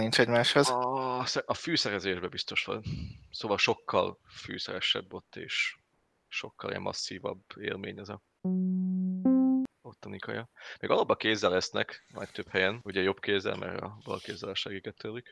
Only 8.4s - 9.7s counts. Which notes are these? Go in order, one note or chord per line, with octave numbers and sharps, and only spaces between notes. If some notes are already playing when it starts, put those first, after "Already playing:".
F#3
C4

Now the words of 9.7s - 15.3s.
ottani kaja. Még alapban kézzel lesznek, majd több helyen, ugye jobb kézzel, mert a bal kézzel segíket tőlük.